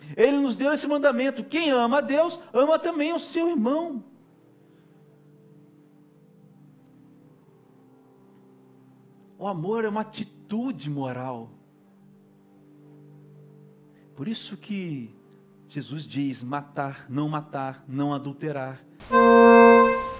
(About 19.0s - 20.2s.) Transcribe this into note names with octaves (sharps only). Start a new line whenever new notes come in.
A#3 C5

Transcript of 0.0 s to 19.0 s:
Ele nos deu esse mandamento: quem ama a Deus, ama também o seu irmão. O amor é uma atitude moral. Por isso que Jesus diz: matar, não matar, não adulterar,